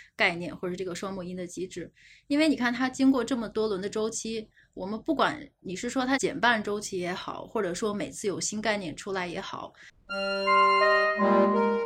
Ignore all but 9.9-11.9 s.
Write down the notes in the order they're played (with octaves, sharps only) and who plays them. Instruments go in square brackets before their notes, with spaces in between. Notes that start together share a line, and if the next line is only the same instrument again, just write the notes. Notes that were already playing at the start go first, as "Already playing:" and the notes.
[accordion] G3 F6
[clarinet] C6
D#5
[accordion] A#2 G3 [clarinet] G#3
[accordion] A#4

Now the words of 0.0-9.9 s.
概念或者这个双魔音的机制，因为你看它经过这么多轮的周期。我们不管你是说它减半周期也好，或者说每次有新概念出来也好，